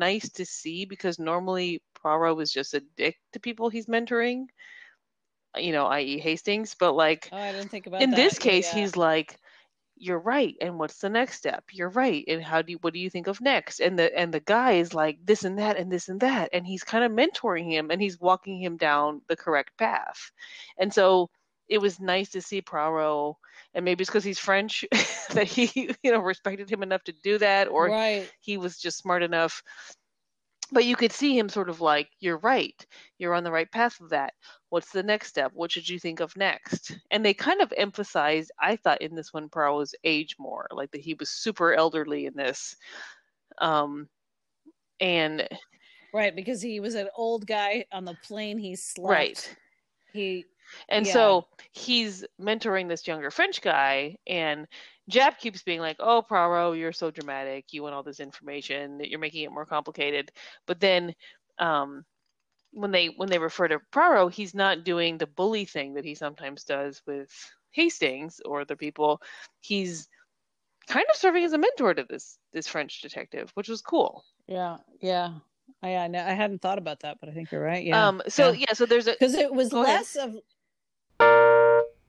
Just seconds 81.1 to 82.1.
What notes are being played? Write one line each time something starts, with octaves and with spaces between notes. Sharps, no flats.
A#4 D5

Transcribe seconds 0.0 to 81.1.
nice to see because normally Poirot was just a dick to people he's mentoring, you know, i.e. Hastings. But like Oh, I didn't think about in that. this case, Yeah. he's like, "You're right, and what's the next step? You're right, and how do you, what do you think of next?" And the and the guy is like this and that and this and that, and he's kind of mentoring him, and he's walking him down the correct path, and so it was nice to see Poirot, and maybe it's because he's French that he you know respected him enough to do that, or right. he was just smart enough. But you could see him sort of like, you're right. You're on the right path of that. What's the next step? What should you think of next? And they kind of emphasized, I thought in this one, Poirot's age more, like that he was super elderly in this. Um, and Right, because he was an old guy on the plane. He slept. right. He And Yeah. so he's mentoring this younger French guy, and Japp keeps being like, "Oh, Poirot, you're so dramatic. You want all this information. That you're making it more complicated." But then, um, when they when they refer to Poirot, he's not doing the bully thing that he sometimes does with Hastings or the people. He's kind of serving as a mentor to this this French detective, which was cool. yeah, yeah. I I, know, I hadn't thought about that, but I think you're right. Yeah. Um, so yeah. so there's a because it was Go ahead. less of